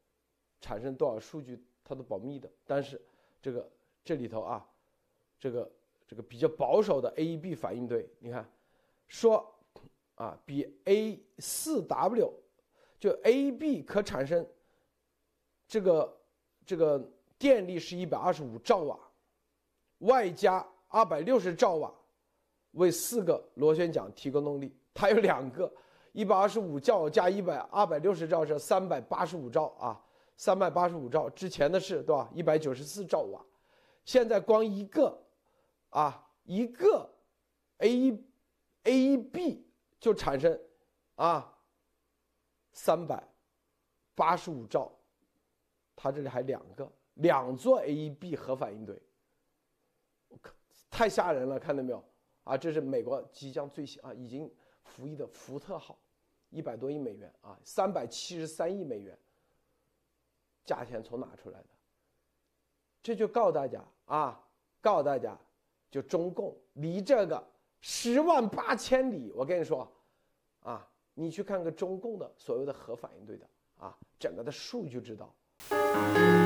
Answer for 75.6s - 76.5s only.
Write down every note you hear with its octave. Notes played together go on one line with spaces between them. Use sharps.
D4 G#4
G#2
F3 G#4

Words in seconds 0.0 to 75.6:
产生多少数据，它都保密的。但是这个这里头啊，这个 这个比较保守的 AEB 反应堆，你看 说 啊，比 A 四 W 就 A B 可产生 这个这个电力是一百二十五兆瓦，外加。二百六十兆瓦，为四个螺旋桨提供动力。它有两个，一百二十五兆加一百二百六十兆是三百八十五兆啊，三百八十五兆。之前的是对吧？一百九十四兆瓦，现在光一个，啊，一个 A A B 就产生啊三百八十五兆。它这里还两个，两座 AEB 核反应堆。我靠！太吓人了，看到没有？啊，这是美国即将最新啊，已经服役的福特号，一百多亿美元啊，三百七十三亿美元，价钱从哪出来的？这就告诉大家啊，告诉大家，就中共离这个十万八千里。我跟你说，啊，你去看看中共的所有的核反应堆的啊，整个的数据知道，